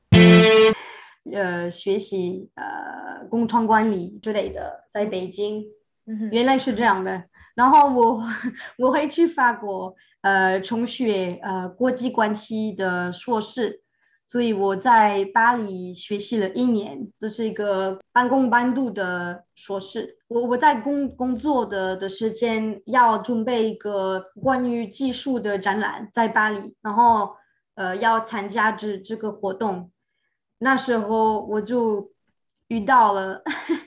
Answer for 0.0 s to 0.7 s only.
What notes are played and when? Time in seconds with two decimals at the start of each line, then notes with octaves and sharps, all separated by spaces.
0.14 F3 A3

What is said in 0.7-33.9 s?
呃学习呃工厂管理之类的，在北京。原来是这样的。然后我我会去法国呃重学呃国际关系的硕士。所以我在巴黎学习了一年，这是一个半工半读的硕士。我我在工工作的的时间要准备一个关于技术的展览，在巴黎，然后呃要参加这这个活动。那时候我就遇到了